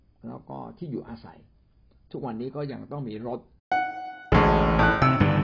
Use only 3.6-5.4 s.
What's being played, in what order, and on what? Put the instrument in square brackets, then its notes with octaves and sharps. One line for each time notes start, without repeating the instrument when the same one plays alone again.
[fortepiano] F#5
[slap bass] A1 [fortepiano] D2 G#3
[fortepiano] A2 F#6
[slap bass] C3 [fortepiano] E6
[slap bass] G2 D3 D#3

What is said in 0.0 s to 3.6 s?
แล้วก็ที่อยู่อาศัยทุกวันนี้ก็ยังต้องมีรถ